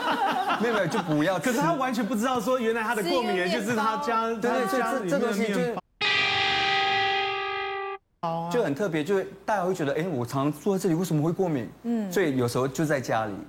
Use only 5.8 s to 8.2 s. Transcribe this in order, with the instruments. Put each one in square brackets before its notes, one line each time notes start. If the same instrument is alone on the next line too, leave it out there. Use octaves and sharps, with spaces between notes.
[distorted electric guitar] G4 G#4